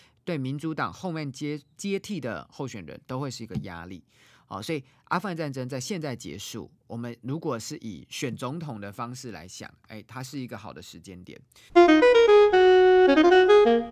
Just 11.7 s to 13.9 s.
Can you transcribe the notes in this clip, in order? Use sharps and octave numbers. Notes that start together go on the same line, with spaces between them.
F4
D#4
B4
A#4
G#4
F#4
C#4
D#4
F4
F#4
G#4
A#3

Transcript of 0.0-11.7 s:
对民主党后面接接替的候选人都会是一个压力，好，所以阿富汗战争在现在结束，我们如果是以选总统的方式来想，哎，它是一个好的时间点。